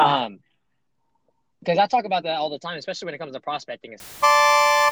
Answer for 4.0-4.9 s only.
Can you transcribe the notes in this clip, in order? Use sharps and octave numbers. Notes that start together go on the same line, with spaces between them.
D5 A5 C6 D6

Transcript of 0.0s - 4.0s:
Um, because I talk about that all the time, especially when it comes to prospecting and